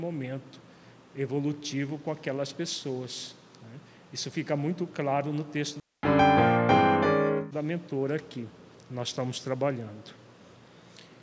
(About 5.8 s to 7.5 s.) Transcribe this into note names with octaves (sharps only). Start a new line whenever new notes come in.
F#2 D3 G3
G5
A#2 F3 A#3 D4
G2 E3 G#3 C4 G5
D#3 G#3 C#4 D5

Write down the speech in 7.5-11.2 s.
da mentora aqui, nós estamos trabalhando.